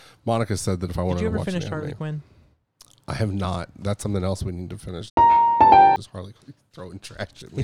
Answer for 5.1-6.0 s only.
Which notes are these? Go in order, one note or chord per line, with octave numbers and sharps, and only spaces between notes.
A#5
A5
G5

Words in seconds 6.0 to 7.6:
Is Harley throwing trash at me?